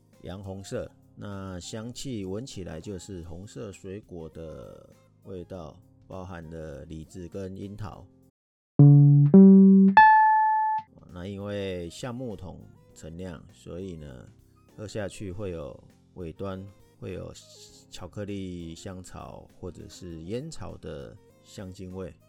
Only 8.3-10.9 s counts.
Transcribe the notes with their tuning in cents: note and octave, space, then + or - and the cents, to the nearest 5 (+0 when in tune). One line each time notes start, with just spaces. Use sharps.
D3 -40
G3 -25
A5 -20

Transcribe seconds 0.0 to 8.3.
洋红色。那香气闻起来就是红色水果的味道，包含了李子跟樱桃。